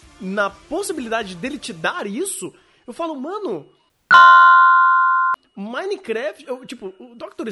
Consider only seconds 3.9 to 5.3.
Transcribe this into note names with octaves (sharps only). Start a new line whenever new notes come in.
C6 F6 F#6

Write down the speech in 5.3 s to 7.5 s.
Minecraft, eu, tipo, o Dr.